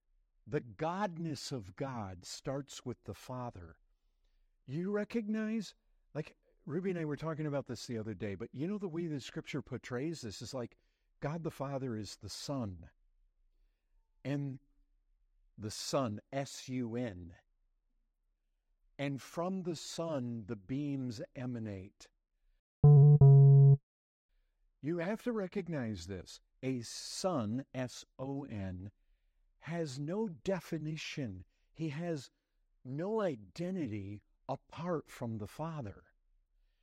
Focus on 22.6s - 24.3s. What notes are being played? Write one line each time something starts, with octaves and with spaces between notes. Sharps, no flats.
D3
C#3
D3
C#3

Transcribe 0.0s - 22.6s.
the godness of God starts with the Father. You recognize, like, Ruby and I were talking about this the other day, but you know the way the scripture portrays this is like God the Father is the Son. And the Son, S U N. And from the Son, the beams emanate.